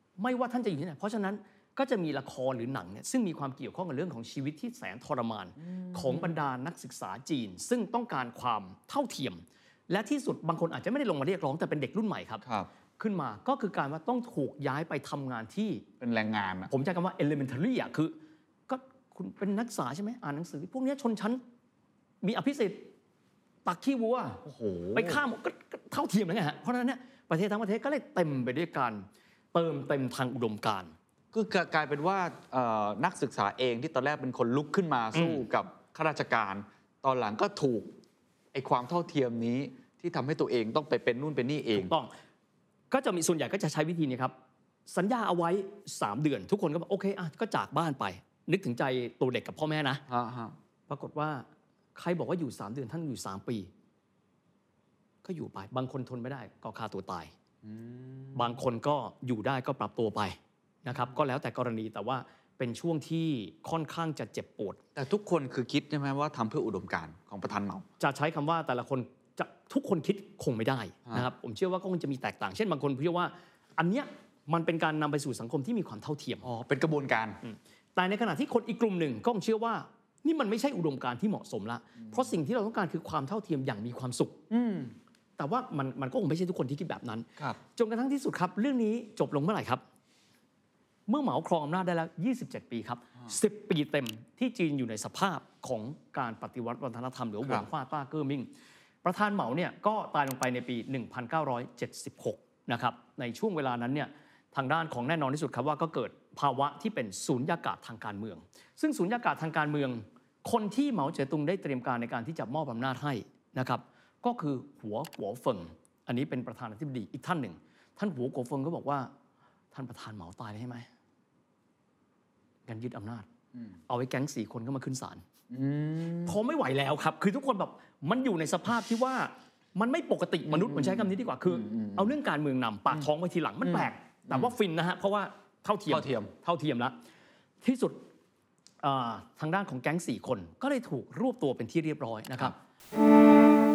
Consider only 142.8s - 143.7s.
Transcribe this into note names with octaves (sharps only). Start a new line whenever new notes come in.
A3 D4